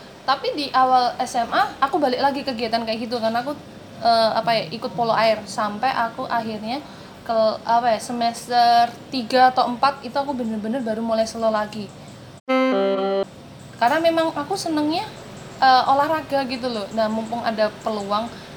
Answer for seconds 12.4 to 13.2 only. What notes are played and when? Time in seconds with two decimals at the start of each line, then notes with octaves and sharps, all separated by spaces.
12.49 C4
12.73 G3
12.96 G3